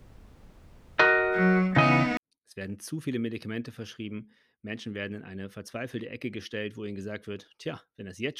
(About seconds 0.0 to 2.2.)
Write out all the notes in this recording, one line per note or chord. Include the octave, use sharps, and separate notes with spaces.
F#4 A#4 D#5
F#3
C#3 E3 B3 D#4 D#5